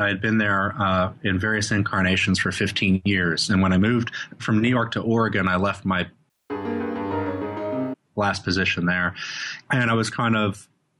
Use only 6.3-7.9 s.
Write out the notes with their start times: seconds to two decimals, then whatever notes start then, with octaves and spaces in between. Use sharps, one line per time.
6.50 G2 G#4
6.65 A#3
6.80 G2
6.95 G2
7.11 G#2 A#4
7.26 C#4
7.41 G#2 G#4
7.57 D#4
7.72 C3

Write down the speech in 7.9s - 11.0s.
last position there. And I was kind of,